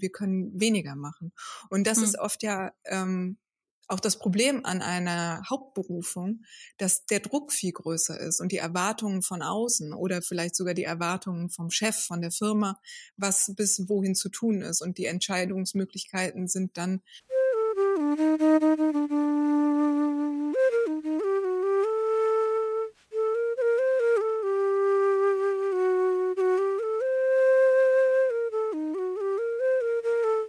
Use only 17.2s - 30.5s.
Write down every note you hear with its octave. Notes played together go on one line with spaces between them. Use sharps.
C5
A4
G4
D#4
D4
D#4
D#4
D#4
D#4
D4
D4
C5
A#4
D#4
D#4
A4
G4
G4
F#4
G4
A4
A4
A#4
C5
A#4
C5
A#4
G4
A4
G4
F#4
G4
F#4
G4
A#4
A4
C5
A#4
A4
D#4
G4
F#4
A4
G4
A#4
C5
A#4
A#4
A4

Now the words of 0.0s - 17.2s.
wir können weniger machen. Und das hm. ist oft ja ähm, auch das Problem an einer Hauptberufung, dass der Druck viel größer ist und die Erwartungen von außen oder vielleicht sogar die Erwartungen vom Chef, von der Firma, was bis wohin zu tun ist. Und die Entscheidungsmöglichkeiten sind dann